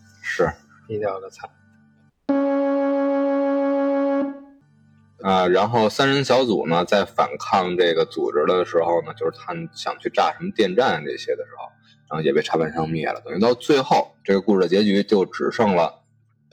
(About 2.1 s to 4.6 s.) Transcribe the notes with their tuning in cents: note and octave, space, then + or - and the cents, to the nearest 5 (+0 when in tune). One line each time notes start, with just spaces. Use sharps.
C#4 +5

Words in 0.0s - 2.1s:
是比较的惨。